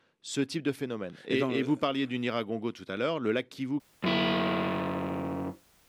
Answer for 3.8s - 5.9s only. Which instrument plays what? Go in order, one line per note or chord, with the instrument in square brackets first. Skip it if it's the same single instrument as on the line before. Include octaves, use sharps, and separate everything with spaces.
[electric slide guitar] F#2 E4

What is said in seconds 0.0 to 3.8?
ce type de phénomène. Et Et, dans et le- vous parliez du Niragongo tout à l'heure, le lac Kivu,